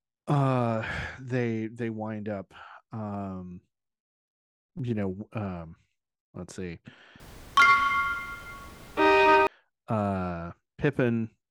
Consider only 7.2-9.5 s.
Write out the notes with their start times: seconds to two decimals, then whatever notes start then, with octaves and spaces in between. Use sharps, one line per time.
7.57 C#6 F6 C7
8.98 D#4 G4